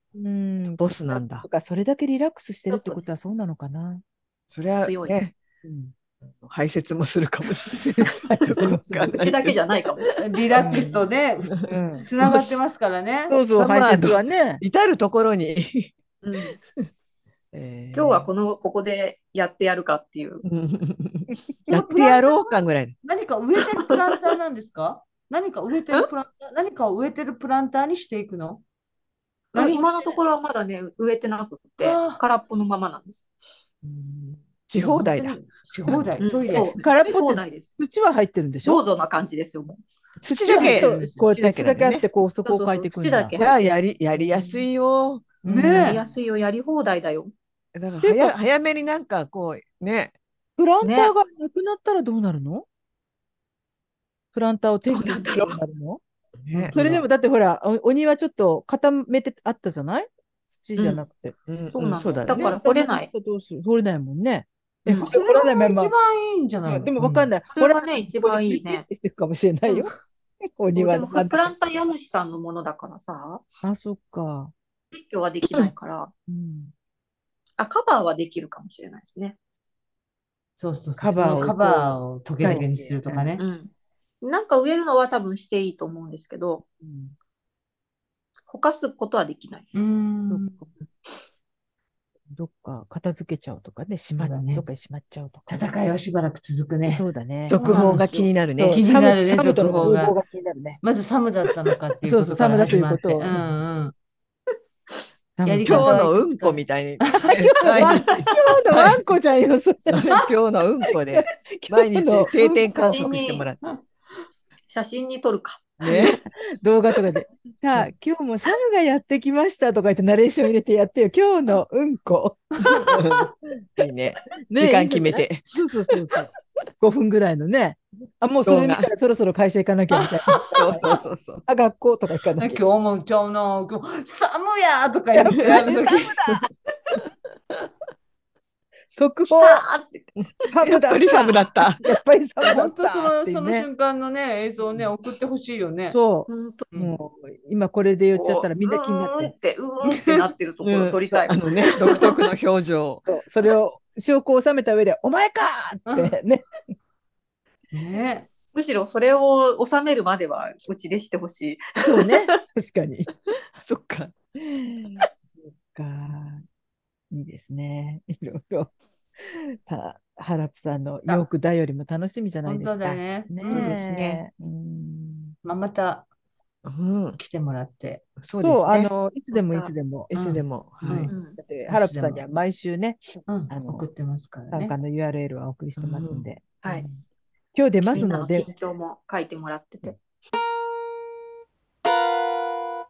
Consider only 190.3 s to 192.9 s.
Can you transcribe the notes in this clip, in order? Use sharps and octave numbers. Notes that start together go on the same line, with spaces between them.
A#4
F4 A#4 B4 F#5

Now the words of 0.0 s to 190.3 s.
うん。ボスなんだそっか、それだけリラックスしてるってことはそうなのかな。それは強いね、うん。排泄もするかもしれない。そうそううちだけじゃないかも。あ、リラックスとね、うん。つながってますからね。そうそう、まあ排泄はね。至るところに、うん、えー今日はこのここでやってやるかっていう。やってやろうかぐらい。何か植えてるプランターなんですか？何か植えてるプランター、何かを植えてるプランターにしていくの？何？今のところはまだね、植えてなくって空っぽのままなんです。し放題だ。。し放題、うんトイレ。そう、し空っぽって放題です。土は入ってるんでしょ？どうぞな感じですよ、もう。土だけこうやって土だけあっねて、こう、そこを書いていくんだ。そうそう土だけじゃあやり、やりやすいよ。うんねえやりやすいよ、やり放題だよ。だか早早めになんかこう、ね、プランターがなくなったらどうなるの？プランターを手に入れたらどうなるの？ねそれでも、だってほら、おお庭ちょっと固めてあったじゃない？土じゃなくて。うんそうなのんだね。だから掘れない。どうする掘れないもんね。え、うん掘れないまま一番いいんじゃないの？でもわかんない。これはね、一番いいね。してるかもしれないよ。お庭でもの。プランター家主さんのものだからさ、あ、そっか。撤去はできないから、うん。あ、カバーはできるかもしれないですね。そうそうそう。カバーをカバーをトゲトゲにするとかね。うん。なんか植えるのは多分していいと思うんですけど、うんほかすことはできない。うーん。どっか片付けちゃうとかね、しまねどっかにしまっちゃうとか。戦いはしばらく続くね。そうだね。続報が気になるそうね。気になるねサムサムとの続報が攻防が気になるね。まずサムだったのかっていうそうそうことから始まって。サムだということをうんうん。今方日のうんこみたいに。今日のワンコちゃんよ、それ。今日のうんこ で毎日定点観測してもらって。写真に撮るか。ね。動画とかで。さあ、今日もサムがやってきましたとか言ってナレーション入れてやってよ。今日のうんこ。いいね。ね時間決め。て。そうそうそうそう。5分ぐらいのね。あ、もうそれ見たらそろそろ会社行かなきゃみたいな。そうそうそうそう。あ、学校とか行かなきゃ。今日もちゃうな、今日、サムやとか言ってやるとき、来速報。サムだやっサムだった。やっぱりサムだ本当そったっのそのていうね。瞬間のね、映像ね、送ってほしいよね。そう。もう、今これで言っちゃったらみんな気になっうーんってて、うーんってなってるところ撮りたい。あのね、独特の表情。それを証拠を収めた上で、お前かーってね。ね。むしろそれを収めるまではうちでしてほしい。そうね。確かに。そっか。そっか。いいですね。いろいろ。たハラプさんのヨークダイよりも楽しみじゃない本ですか。当だね。ねそうですねえ。うんまあ、またうん。来てもらって。そうですそう、あね。の、いつでもいつでも。いつでも。うんはい。うんだって、ハラプさんには毎週ね、うんあの送ってますからね。参加の URL はお送りしてますんで。はい。今日出ますので、近況も書いてもらってて。